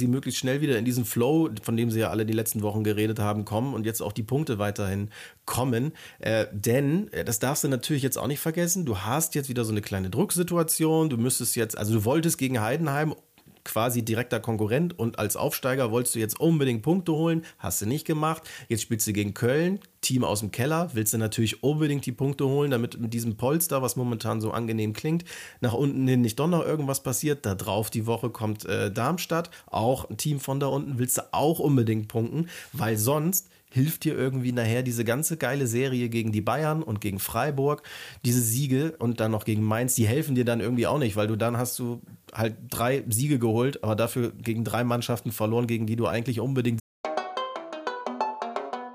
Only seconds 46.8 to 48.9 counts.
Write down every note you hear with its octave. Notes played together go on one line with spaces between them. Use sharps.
D#3
F#4
C5
E3
D#4
B4
B3
A5
A#3
C#3
B3